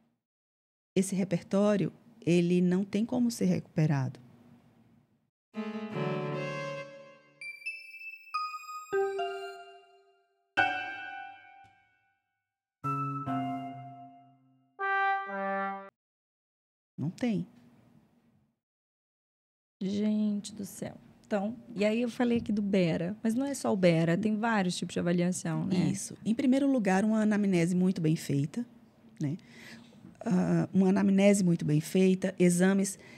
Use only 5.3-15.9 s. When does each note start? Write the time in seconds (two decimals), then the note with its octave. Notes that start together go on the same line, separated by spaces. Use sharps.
5.54 G#3 A3
5.91 D3 E3 F#3
6.34 C5 C#5
7.41 D7
7.66 E7
8.34 D#6
8.93 G4
9.19 F5
10.57 F#5 G5 F#6 G6 E7
12.84 C#3 E6
13.26 C3 C4 F5 F#5
14.80 G4
15.29 G3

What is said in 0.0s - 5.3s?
esse repertório ele não tem como ser recuperado.